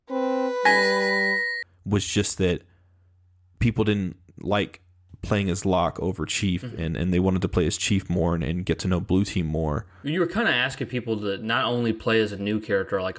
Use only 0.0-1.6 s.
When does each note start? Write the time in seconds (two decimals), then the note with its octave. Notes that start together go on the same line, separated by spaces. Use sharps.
0.10 C4 B4
0.65 G3 G#5 A#6 B6